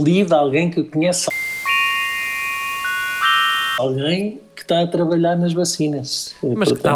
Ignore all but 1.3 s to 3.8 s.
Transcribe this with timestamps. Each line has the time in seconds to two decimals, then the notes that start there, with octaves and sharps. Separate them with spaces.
1.31 C7
1.65 C#6 A#6 D7 D#7 F7
2.85 F#6
3.21 D6 E6 G6 A#6 F7 G7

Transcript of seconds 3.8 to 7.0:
alguém que está a trabalhar nas vacinas. Mas que está